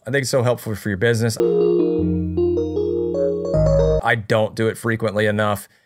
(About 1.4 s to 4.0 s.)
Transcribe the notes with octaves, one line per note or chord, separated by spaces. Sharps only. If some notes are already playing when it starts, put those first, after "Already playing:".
Already playing: F3 F4 G#4 A#4
F4
D#4
F2 F3
F4
A#4
G#4
C#5
C#5
A#1 G#2 D#3 D#5
C#5
A#4